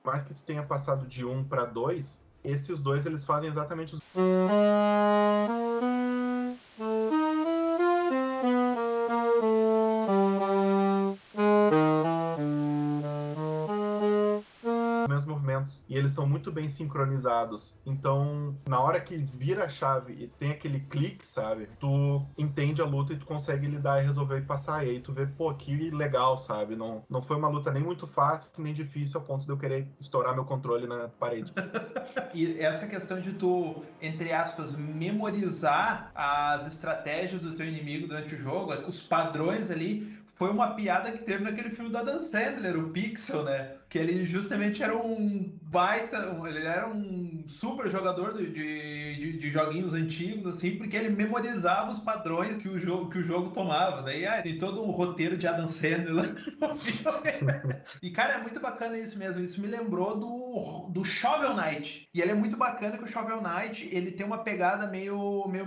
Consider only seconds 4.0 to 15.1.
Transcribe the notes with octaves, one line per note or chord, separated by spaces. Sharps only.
F#3
G#3
A#3
B3
A3
D#4
E4
F4
C4
B3
A#3
A#3
A3
G3
G3
G#3
D#3
E3
D3
D3
D#3
G#3
G#3
A#3